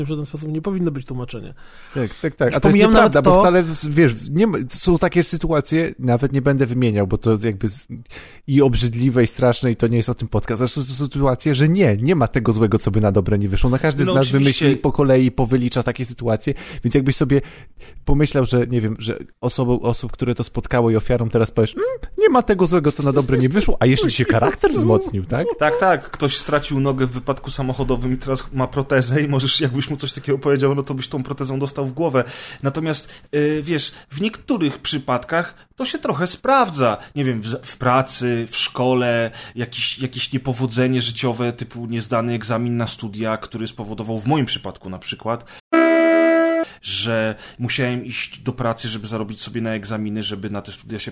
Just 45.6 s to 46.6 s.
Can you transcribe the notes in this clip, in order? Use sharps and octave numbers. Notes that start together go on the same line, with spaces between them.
E4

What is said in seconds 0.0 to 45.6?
w żaden sposób nie powinno być tłumaczenie. Tak, tak, tak. A to jest nieprawda, to... bo wcale, wiesz, nie, są takie sytuacje, nawet nie będę wymieniał, bo to jakby i obrzydliwe, i straszne, i to nie jest o tym podcast, ale są sytuacje, że nie, nie ma tego złego, co by na dobre nie wyszło. Na no każdy no, z nas oczywiście... wymyśli po kolei, powylicza takie sytuacje, więc jakbyś sobie pomyślał, że nie wiem, że osobą, osób, które to spotkało i ofiarą teraz powiesz, mm, nie ma tego złego, co na dobre nie wyszło, a jeszcze się charakter wzmocnił, tak? Tak, tak. Ktoś stracił nogę w wypadku samochodowym i teraz ma protezę i możesz, jakbyś mu coś takiego powiedział, no to byś tą protezę dostał w głowę. Natomiast, yy, wiesz, w niektórych przypadkach to się trochę sprawdza. Nie wiem, w, w, pracy, w szkole, jakieś, jakieś niepowodzenie życiowe, typu niezdany egzamin na studia, który spowodował w moim przypadku na przykład,